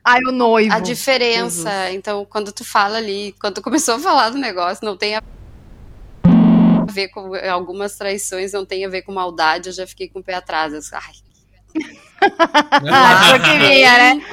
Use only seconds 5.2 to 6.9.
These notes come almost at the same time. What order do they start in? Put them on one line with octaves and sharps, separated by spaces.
F3 B3 A3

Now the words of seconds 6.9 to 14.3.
ver com algumas traições, não tem a ver com maldade, eu já fiquei com o pé atrás. Eu, ai, lá queria, né?